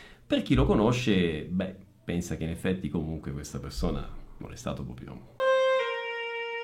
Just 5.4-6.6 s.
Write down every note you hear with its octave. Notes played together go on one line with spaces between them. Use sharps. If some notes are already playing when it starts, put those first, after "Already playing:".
Already playing: C5
A#4